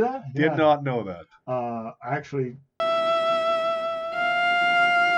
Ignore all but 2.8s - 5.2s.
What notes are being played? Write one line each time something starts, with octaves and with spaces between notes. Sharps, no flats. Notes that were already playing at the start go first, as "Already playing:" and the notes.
Already playing: E5
F5